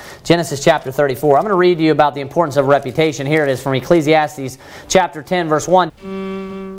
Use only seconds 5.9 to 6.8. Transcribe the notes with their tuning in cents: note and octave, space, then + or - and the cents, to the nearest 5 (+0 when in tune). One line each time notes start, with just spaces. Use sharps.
G3 -35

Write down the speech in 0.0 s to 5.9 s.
Genesis chapter 34. I'm going to read to you about the importance of reputation. Here it is from Ecclesiastes chapter 10, verse 1.